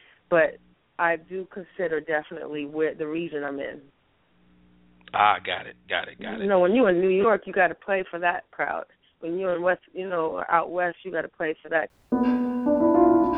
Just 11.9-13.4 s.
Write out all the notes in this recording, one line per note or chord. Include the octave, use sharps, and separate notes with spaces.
B3
D4
E4
F4
F4
E4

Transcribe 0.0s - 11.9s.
but I do consider definitely where the region I'm in. Ah, got it, got it, got it. You know, when you're in New York, you got to play for that crowd. When you're in West, you know, or out west, you got to play for that